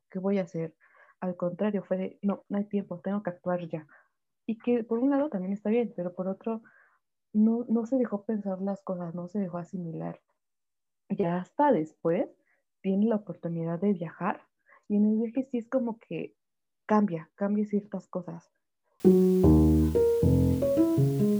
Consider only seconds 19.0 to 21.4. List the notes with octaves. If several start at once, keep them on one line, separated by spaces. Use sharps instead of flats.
F#3
D#2
A#4
F1
C#5
E4
C#3
G#3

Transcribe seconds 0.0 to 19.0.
¿qué voy a hacer? Al contrario, fue de, no, no hay tiempo, tengo que actuar ya. Y que por un lado también está bien, pero por otro, no, no se dejó pensar las cosas, no se dejó asimilar. Ya hasta después tiene la oportunidad de viajar y en el viaje sí es como que cambia, cambia ciertas cosas,